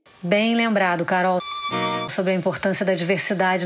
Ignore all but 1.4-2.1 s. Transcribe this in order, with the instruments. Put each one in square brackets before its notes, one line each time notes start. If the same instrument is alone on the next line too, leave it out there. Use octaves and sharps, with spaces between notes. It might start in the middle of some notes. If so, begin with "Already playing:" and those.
Already playing: [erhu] D6
[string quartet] B2 F#3 A#3 D#4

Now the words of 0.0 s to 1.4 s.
Bem lembrado, Carol,